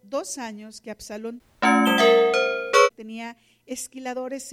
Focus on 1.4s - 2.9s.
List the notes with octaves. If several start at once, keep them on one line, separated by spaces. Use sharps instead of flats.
A3 C#4 F4 C#7
G3 E7 G7
A#4 E5 F#5
C5
G#4 B4 C#5 C#6 E6 F6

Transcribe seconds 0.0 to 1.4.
dos años que Absalón